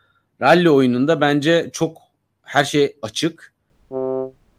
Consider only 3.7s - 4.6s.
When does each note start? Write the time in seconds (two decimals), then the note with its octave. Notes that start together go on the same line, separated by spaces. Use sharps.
3.92 C3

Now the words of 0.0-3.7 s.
rally oyununda bence çok her şey açık.